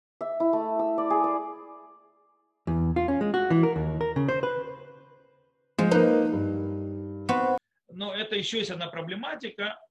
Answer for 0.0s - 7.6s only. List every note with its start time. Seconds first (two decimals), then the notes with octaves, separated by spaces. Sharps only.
0.21 E5
0.40 E4
0.53 A3
0.79 E6
0.98 D5
1.10 G#4
1.24 D5
2.67 E2
2.96 F4
3.08 C#4
3.21 G#3
3.34 F#4
3.50 E3
3.63 A#4
3.76 D#2
4.01 A#4
4.16 C#3
4.28 C5
4.43 B4
5.78 F3 G#3
5.91 A#3 D#4 B4
6.32 G2
7.29 B3 C4 F#4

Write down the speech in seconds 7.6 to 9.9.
Но это еще есть одна проблематика.